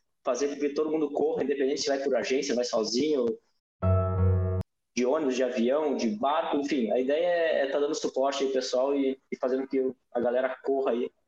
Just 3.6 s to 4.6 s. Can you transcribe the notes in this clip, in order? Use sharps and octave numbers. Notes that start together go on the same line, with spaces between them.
F#2 E5
F#2